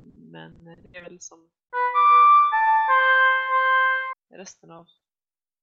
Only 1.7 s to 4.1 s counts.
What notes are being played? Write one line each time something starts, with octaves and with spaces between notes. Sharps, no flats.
B4
D6
A5
C5
C5